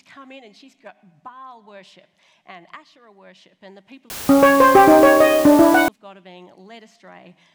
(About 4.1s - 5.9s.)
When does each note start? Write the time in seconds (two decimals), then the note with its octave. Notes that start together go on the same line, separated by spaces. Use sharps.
4.29 C#4
4.43 C#5
4.60 C5
4.75 G4
4.88 D#4
5.03 C#5
5.20 D#5
5.45 D4
5.59 E4
5.74 F#5